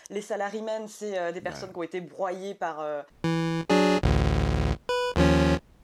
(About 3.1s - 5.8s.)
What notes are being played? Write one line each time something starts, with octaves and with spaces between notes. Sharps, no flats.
E3
F#3 D4 G#4
A1 D2
B4
D#2 F3 C#4